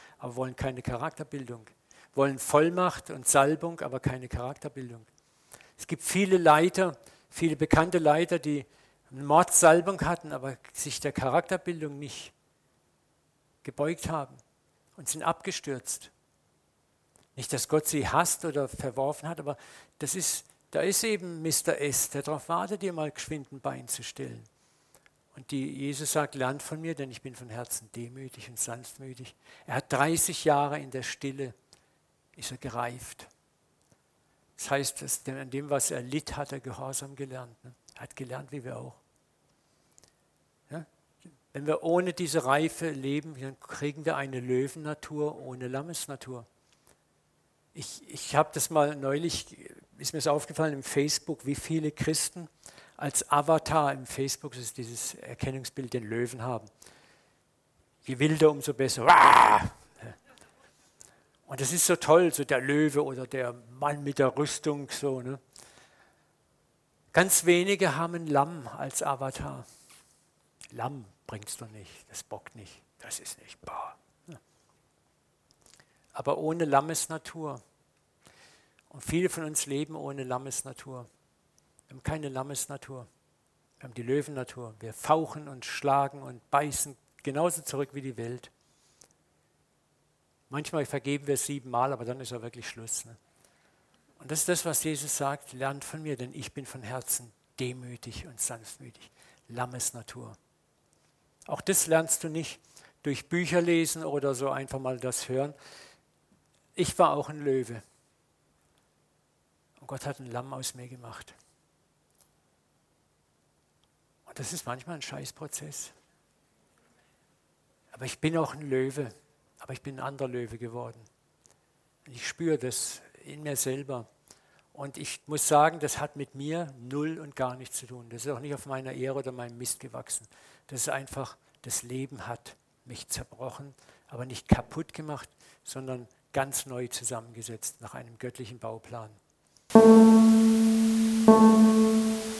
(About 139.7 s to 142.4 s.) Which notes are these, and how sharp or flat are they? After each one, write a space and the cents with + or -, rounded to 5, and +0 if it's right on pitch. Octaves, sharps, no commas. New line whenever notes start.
A3 +20
A3 +0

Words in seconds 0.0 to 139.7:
aber wollen keine Charakterbildung. Wollen Vollmacht und Salbung, aber keine Charakterbildung. Es gibt viele Leiter, viele bekannte Leiter, die Mordsalbung hatten, aber sich der Charakterbildung nicht gebeugt haben und sind abgestürzt. Nicht, dass Gott sie hasst oder verworfen hat, aber das ist, da ist eben Mr. S, der darauf wartet, dir mal geschwind ein Bein zu stellen. Und die, Jesus sagt, lernt von mir, denn ich bin von Herzen demütig und sanftmütig. Er hat 30 Jahre in der Stille, ist er gereift. Das heißt, dass an dem, was er litt, hat er Gehorsam gelernt. Ne? Hat gelernt, wie wir auch. Ja? Wenn wir ohne diese Reife leben, dann kriegen wir eine Löwennatur ohne Lammesnatur. Ich, ich habe das mal neulich, ist mir so aufgefallen im Facebook, wie viele Christen als Avatar im Facebook, das ist dieses Erkennungsbild, den Löwen haben. Je wilder, umso besser. Und das ist so toll, so der Löwe oder der Mann mit der Rüstung, so. Ne? Ganz wenige haben ein Lamm als Avatar. Lamm bringst du nicht, das bockt nicht, das ist nicht bar. Aber ohne Lammesnatur. Und viele von uns leben ohne Lammesnatur. Wir haben keine Lammesnatur. Wir haben die Löwennatur. Wir fauchen und schlagen und beißen genauso zurück wie die Welt. Manchmal vergeben wir siebenmal, aber dann ist ja wirklich Schluss. Ne? Und das ist das, was Jesus sagt, lernt von mir, denn ich bin von Herzen demütig und sanftmütig. Lammesnatur. Auch das lernst du nicht durch Bücher lesen oder so einfach mal das hören. Ich war auch ein Löwe. Und Gott hat ein Lamm aus mir gemacht. Und das ist manchmal ein Scheißprozess. Aber ich bin auch ein Löwe. Aber ich bin ein anderer Löwe geworden. Ich spüre das in mir selber. Und ich muss sagen, das hat mit mir null und gar nichts zu tun. Das ist auch nicht auf meiner Ehre oder meinem Mist gewachsen. Das ist einfach, das Leben hat mich zerbrochen, aber nicht kaputt gemacht, sondern ganz neu zusammengesetzt nach einem göttlichen Bauplan.